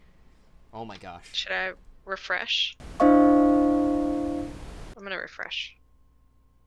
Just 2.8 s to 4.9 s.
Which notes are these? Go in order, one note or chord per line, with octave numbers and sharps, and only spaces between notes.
D4 E4 C5 D#5 F5 C#6